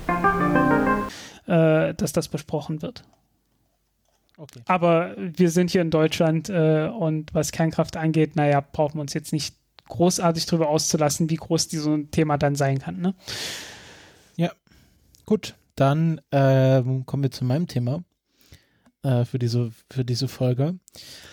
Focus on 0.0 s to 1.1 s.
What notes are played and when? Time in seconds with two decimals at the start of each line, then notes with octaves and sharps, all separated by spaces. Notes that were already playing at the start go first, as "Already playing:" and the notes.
0.09 F3 F4
0.24 F3 G4
0.40 D3 D5
0.55 C4 C5
0.71 G#3 A#4
0.87 G#3 C5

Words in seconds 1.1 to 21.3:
äh, dass das besprochen wird. Okay. Aber wir sind hier in Deutschland äh, und was Kernkraft angeht, naja, brauchen wir uns jetzt nicht großartig drüber auszulassen, wie groß dieses Thema dann sein kann. Ne? Gut, dann ähm, kommen wir zu meinem Thema äh, für, diese, für diese Folge.